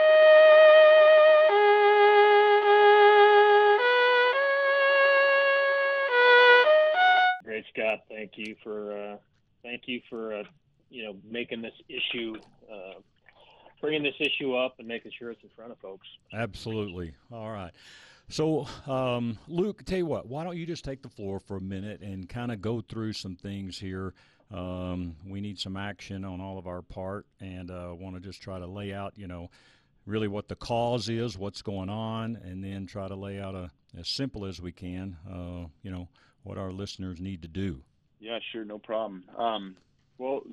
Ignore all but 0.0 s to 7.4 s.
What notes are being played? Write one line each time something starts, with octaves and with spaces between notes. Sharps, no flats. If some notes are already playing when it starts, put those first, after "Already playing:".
Already playing: D#5
G#4
G#4
B4
C#5
B4
D#5
F#5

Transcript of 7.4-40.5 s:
great, Scott. Thank you for uh, thank you for uh, you know making this issue. Uh, bringing this issue up and making sure it's in front of folks. Absolutely. All right. So, um, Luke, tell you what, why don't you just take the floor for a minute and kind of go through some things here um, we need some action on all of our part, and uh, want to just try to lay out, you know, really what the cause is, what's going on, and then try to lay out a as simple as we can, uh, you know, what our listeners need to do. Yeah, sure, no problem. Um, well,